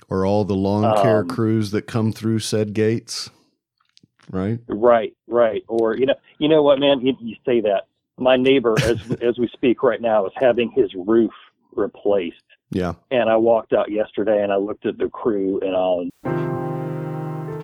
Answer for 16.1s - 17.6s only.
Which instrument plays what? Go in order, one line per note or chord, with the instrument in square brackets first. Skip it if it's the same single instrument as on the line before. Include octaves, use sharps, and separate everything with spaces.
[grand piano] C3 F3 C4 F4 C5 [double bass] D#3
[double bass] D#3
[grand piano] A4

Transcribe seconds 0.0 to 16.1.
Or all the lawn care Um, crews that come through said gates. Right? Right, right. Or you know, you know what, man? You, you say that. My neighbor, as as we speak right now, is having his roof replaced. Yeah. And I walked out yesterday and I looked at the crew and all.